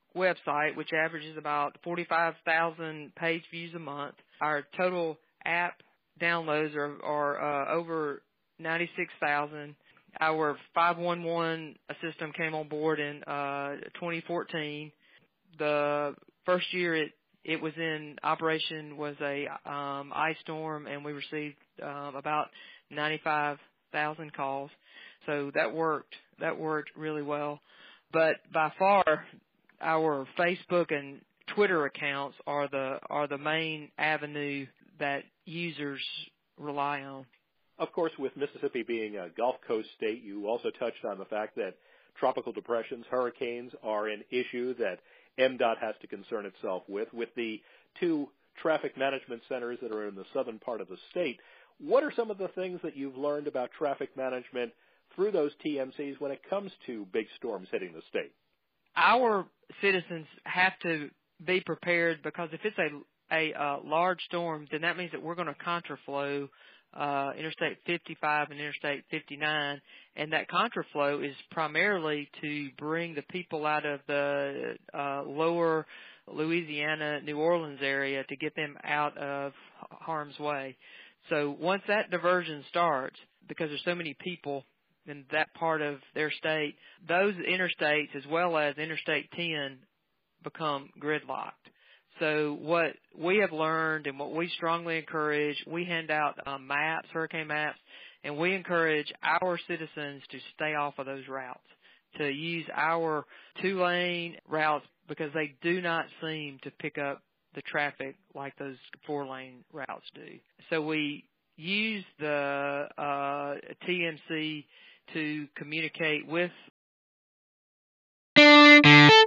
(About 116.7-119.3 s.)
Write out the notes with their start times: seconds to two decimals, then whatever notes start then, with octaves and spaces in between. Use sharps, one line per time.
118.37 D4
118.85 D3
119.09 A4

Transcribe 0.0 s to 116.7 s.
website, which averages about 45,000 page views a month. Our total app downloads are, are uh, over 96,000. Our 511 system came on board in uh, 2014. The first year it it was in operation was a um, ice storm, and we received um, about 95,000 calls. So that worked. That worked really well. But by far, our Facebook and Twitter accounts are the are the main avenue that users rely on. Of course, with Mississippi being a Gulf Coast state, you also touched on the fact that tropical depressions, hurricanes are an issue that MDOT has to concern itself with. With the two traffic management centers that are in the southern part of the state, what are some of the things that you've learned about traffic management through those TMCs when it comes to big storms hitting the state? Our citizens have to be prepared because if it's a a uh, large storm, then that means that we're going to contraflow uh, Interstate 55 and Interstate 59, and that contraflow is primarily to bring the people out of the uh, lower Louisiana, New Orleans area to get them out of harm's way. So once that diversion starts, because there's so many people in that part of their state, those interstates as well as Interstate 10 become gridlocked. So what we have learned and what we strongly encourage, we hand out um, maps, hurricane maps, and we encourage our citizens to stay off of those routes, to use our two lane routes because they do not seem to pick up the traffic like those four lane routes do. So we use the uh, TMC to communicate with